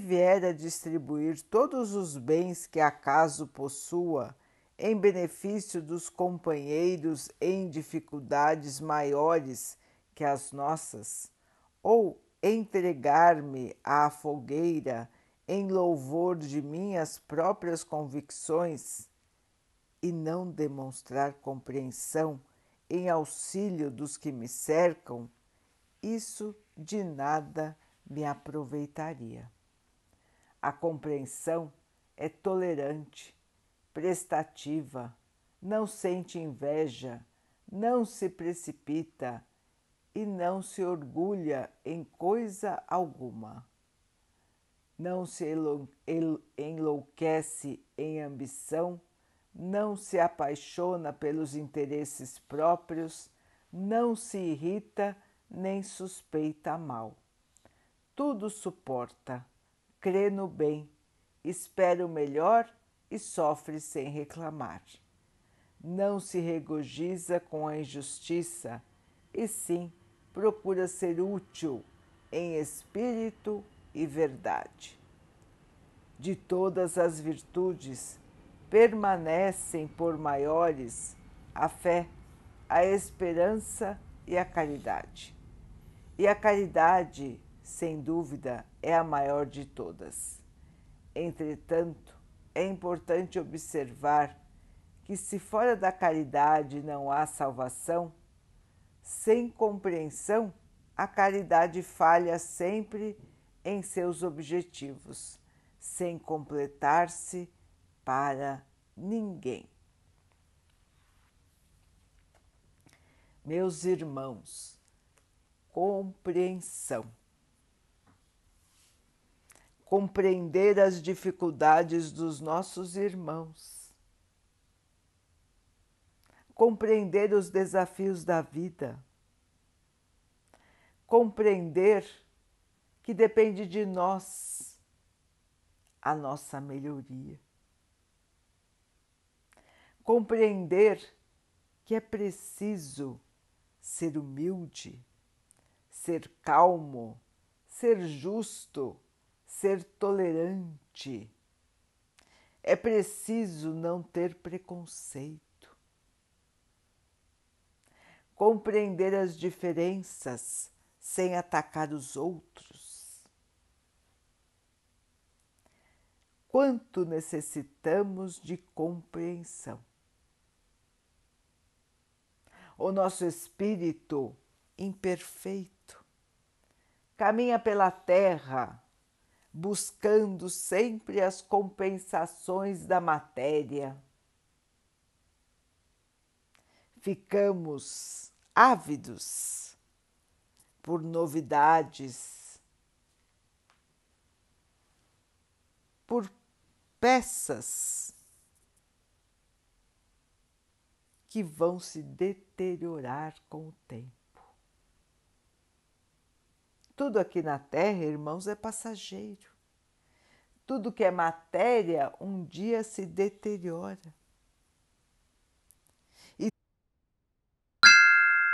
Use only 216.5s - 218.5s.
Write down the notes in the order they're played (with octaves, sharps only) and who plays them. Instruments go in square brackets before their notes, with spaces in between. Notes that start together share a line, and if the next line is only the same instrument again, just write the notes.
[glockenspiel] F6 G6 G#6 C7 E7